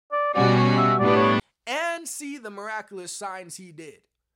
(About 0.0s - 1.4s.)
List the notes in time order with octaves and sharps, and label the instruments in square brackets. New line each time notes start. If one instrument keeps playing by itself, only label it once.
[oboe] D5
[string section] B2 G3 C#4 F#4 [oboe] D5
[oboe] C#5
E5
[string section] A2 G3 B3 D4 [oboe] D5
[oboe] C#5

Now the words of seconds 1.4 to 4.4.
and see the miraculous signs he did.